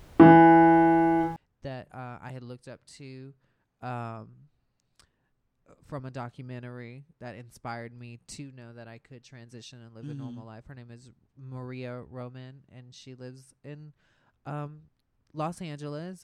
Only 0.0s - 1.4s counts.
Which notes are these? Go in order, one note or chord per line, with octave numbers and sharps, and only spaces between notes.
E3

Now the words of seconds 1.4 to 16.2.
that uh, i had looked up to um from a documentary that inspired me to know that I could transition and live a normal Mhm. life. Her name is Maria Roman, and she lives in um, Los Angeles.